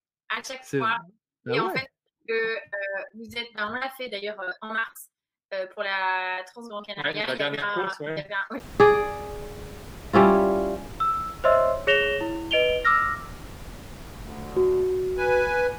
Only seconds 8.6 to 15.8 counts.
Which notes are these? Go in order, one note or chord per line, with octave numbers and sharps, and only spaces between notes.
G#4 D5
G3 C#4 E4 F4
E6
C5 C#5 D#5 E5 C6 E6
G#4 C#5 A#6 E7 F7 G7
E4
B4 D#5 D7 F7 G7
D6 E6 F6 A#6
D2
F#4
B4 G#5